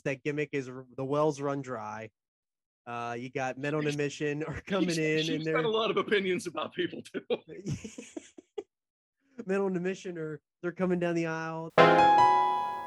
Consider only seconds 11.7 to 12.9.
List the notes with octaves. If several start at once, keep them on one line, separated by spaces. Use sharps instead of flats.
E3 G#3 C4 F4 G#5
G#5
B5